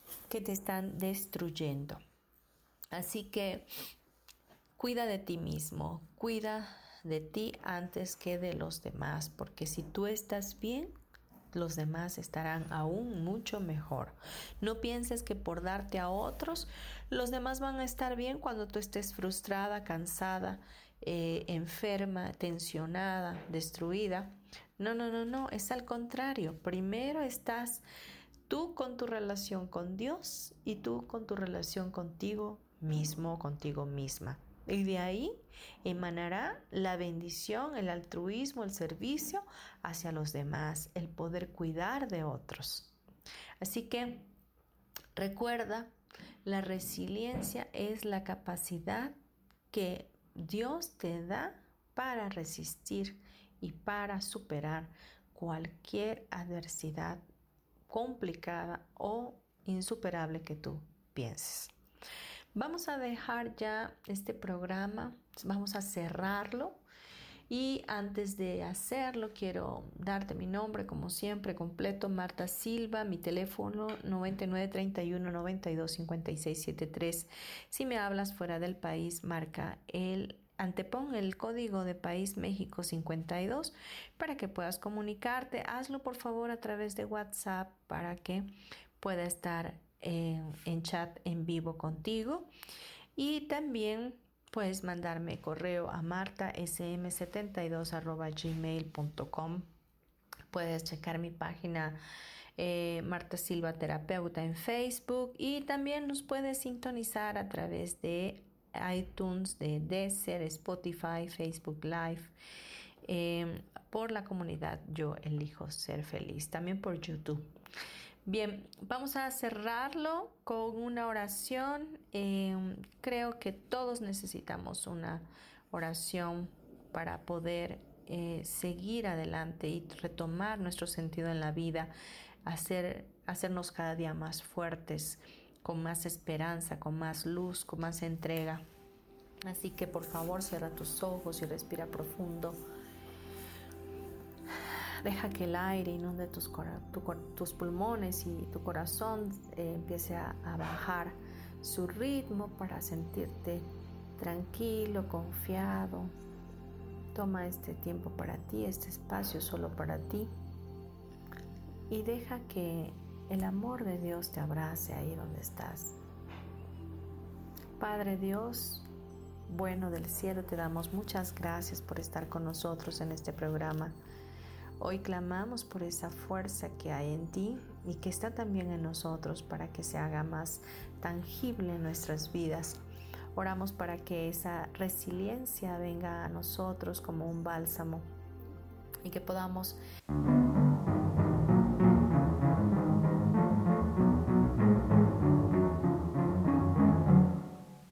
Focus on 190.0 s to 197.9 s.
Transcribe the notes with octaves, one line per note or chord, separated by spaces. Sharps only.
D2
D3 G3 B3
D2
D3 G3 B3
G1
G2 D#3 G3
G1
G2 D#3 G3
A#1
A#2 F#3
A#1
A#2 F#3
E2
C#3 E3
E2
C#3 E3
G#2
D#3 G3
G#2
D#3 G3
G#2
F3 A3
G#2
F3 A3
E2
B2 F#3
E2
B2 F#3
B1
A2 E3 G#3
B1
A2 E3 G#3
G#1
F#2 D3 F#3
G#1
F#2 D3 F#3
E2
C#3 F3
E2
C#3 F3
F#2
D#3 G#3 C#4
F#2
D#3 G#3 C#4
F2
D3 F#3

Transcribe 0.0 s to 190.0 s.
que te están destruyendo. Así que cuida de ti mismo, cuida de ti antes que de los demás, porque si tú estás bien, los demás estarán aún mucho mejor. No pienses que por darte a otros, los demás van a estar bien cuando tú estés frustrada, cansada, eh, enferma, tensionada, destruida. No, no, no, no, es al contrario. Primero estás tú con tu relación con Dios y tú con tu relación contigo mismo, contigo misma. Y de ahí emanará la bendición, el altruismo, el servicio hacia los demás, el poder cuidar de otros. Así que recuerda, la resiliencia es la capacidad que Dios te da para resistir y para superar cualquier adversidad complicada o insuperable que tú pienses. Vamos a dejar ya este programa, vamos a cerrarlo. Y antes de hacerlo, quiero darte mi nombre, como siempre, completo, Marta Silva, mi teléfono 9931 92 73. Si me hablas fuera del país, marca el antepon el código de país México 52 para que puedas comunicarte. Hazlo por favor a través de WhatsApp para que pueda estar en, chat en vivo contigo. Y también puedes mandarme correo a martasm72 gmail.com. Puedes checar mi página eh, Marta Silva Terapeuta en Facebook y también nos puedes sintonizar a través de iTunes, de Deezer, Spotify, Facebook Live, em, por la comunidad Yo Elijo Ser Feliz, también por YouTube. Bien, vamos a cerrarlo con una oración. Em, creo que todos necesitamos una oración para poder eh, seguir adelante y retomar nuestro sentido en la vida, hacer, hacernos cada día más fuertes, con más esperanza, con más luz, con más entrega. Así que por favor cierra tus ojos y respira profundo. Deja que el aire inunde tus, tus pulmones y tu corazón eh, empiece a, a bajar su ritmo para sentirte tranquilo, confiado. Toma este tiempo para ti, este espacio solo para ti y deja que el amor de Dios te abrace ahí donde estás. Padre Dios, bueno del cielo, te damos muchas gracias por estar con nosotros en este programa. Hoy clamamos por esa fuerza que hay en ti y que está también en nosotros para que se haga más tangible en nuestras vidas. Oramos para que esa resiliencia venga a nosotros como un bálsamo y que podamos